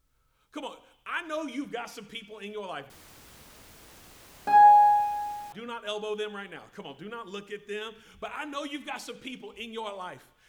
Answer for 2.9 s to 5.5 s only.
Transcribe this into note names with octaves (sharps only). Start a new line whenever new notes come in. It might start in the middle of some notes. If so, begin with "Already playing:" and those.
G#5